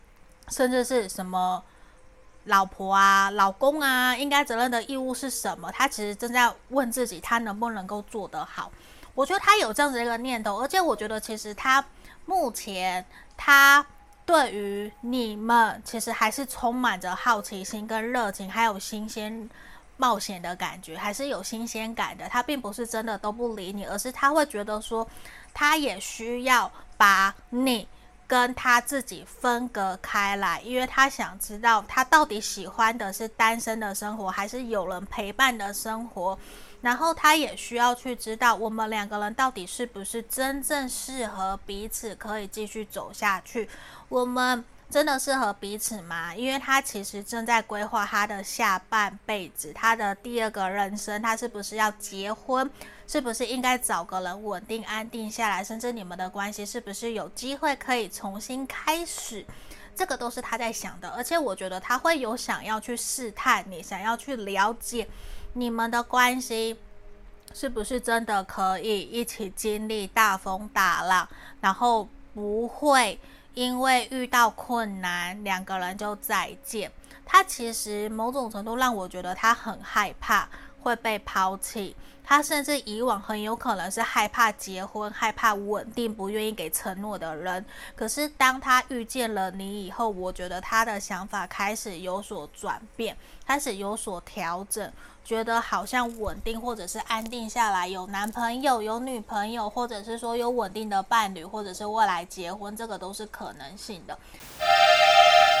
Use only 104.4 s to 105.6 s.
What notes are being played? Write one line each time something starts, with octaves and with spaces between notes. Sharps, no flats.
D#5 F5 G5 E6 G6 A6